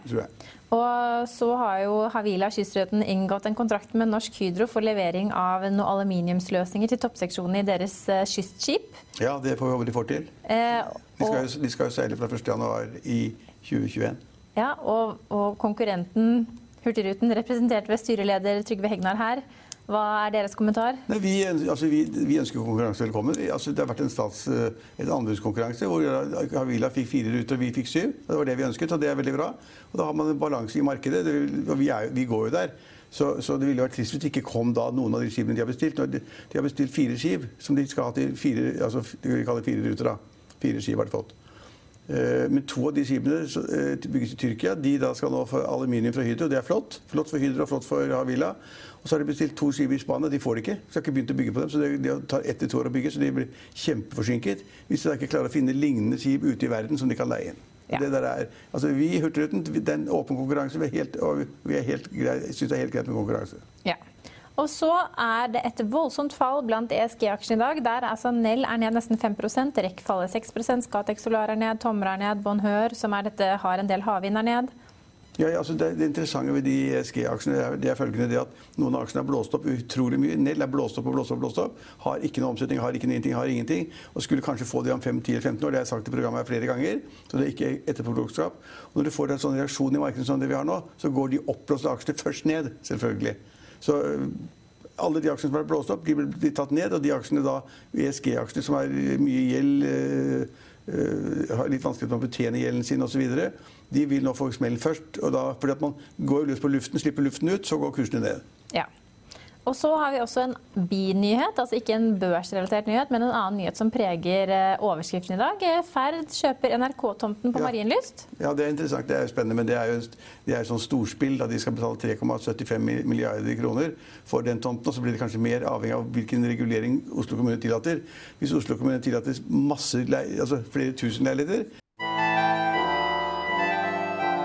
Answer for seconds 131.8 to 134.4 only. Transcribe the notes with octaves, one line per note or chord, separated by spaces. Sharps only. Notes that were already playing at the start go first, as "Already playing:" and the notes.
A2 E3 B5
A5
G5
G5
D2 D3 F3 B5
G2 F3 B5
A5
G5
E5
D3 F3 G5